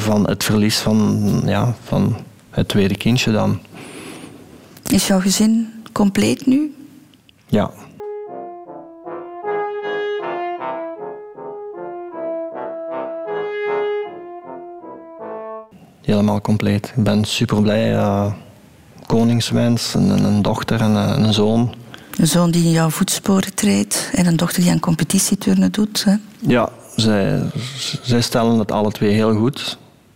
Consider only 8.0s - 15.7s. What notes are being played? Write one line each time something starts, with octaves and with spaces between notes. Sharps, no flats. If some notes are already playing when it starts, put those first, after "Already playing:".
Already playing: G#4
C2 C3 F3 F4
F2 D3 F3 E4
G#1 G#2 E3 F4
A1 G#2 E3 G#4
G#1 G#2 E3 G#4
D2 C3 E3 F4
C2 C3 E3 E4
D2 C3 F3 G#4
D2 C3 E3 G#4
D2 D3 F3 F4
C2 B2 E4
C2 B2 E4
C2 C3 E3
A1 G#2 E3 G#4
D2 C3 F3
B1 A2 E3 F4
F2 C3 E3 F4
C2 B2 E4
A1 G#2 E3 A3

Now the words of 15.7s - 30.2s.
helemaal compleet. Ik ben super blij. eh, koningswens, een, een dochter en een, een zoon. Een zoon die in jouw voetsporen treedt en een dochter die aan competitieturnen doet. Hè? Ja, zij, zij stellen het alle twee heel goed.